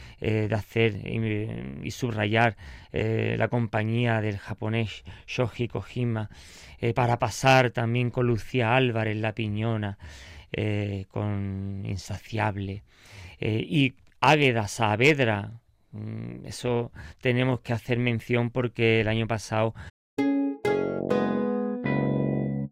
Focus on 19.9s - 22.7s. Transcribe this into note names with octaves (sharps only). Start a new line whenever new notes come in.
C#4 G#4
F#1 C#4 G#4
G#3 B3
F#1 C#2 B4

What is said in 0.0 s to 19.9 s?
de hacer y, subrayar la compañía del japonés Shoji Kojima, para pasar también con Lucía Álvarez La Piñona, con Insaciable, y Águeda Saavedra, eso tenemos que hacer mención porque el año pasado